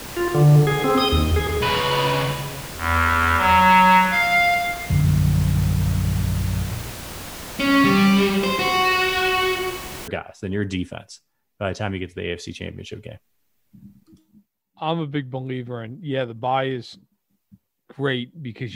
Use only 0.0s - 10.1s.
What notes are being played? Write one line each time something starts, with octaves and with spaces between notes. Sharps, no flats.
F4
D3
G#4
C4
D#6
D#2
G#4
C#3 B4
E2
F#3
F5
A#1 F#2 D3
C#4
G3
C5
F#4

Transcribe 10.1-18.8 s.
guys, than your defense by the time you get to the AFC Championship game. I'm a big believer in yeah, the bye is great because